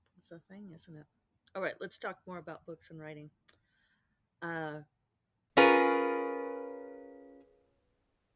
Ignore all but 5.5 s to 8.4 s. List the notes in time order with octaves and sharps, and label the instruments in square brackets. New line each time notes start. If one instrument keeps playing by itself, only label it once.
[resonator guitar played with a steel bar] C#4 F4 G#4 A#4 B4